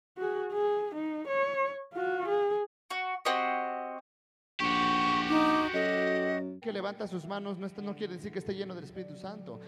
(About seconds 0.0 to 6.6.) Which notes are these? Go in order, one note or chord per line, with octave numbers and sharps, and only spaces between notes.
F#4 G#4
G#4
D#4
C#5
F4 F#4
G#4
F#4
C4 F#4 G4 D#5
A#1 F#4 G4 C#6
D#4 D6
F#2 A4 D#5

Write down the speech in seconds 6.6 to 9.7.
que levanta sus manos no, está, no, quiere decir que esté lleno del Espíritu Santo.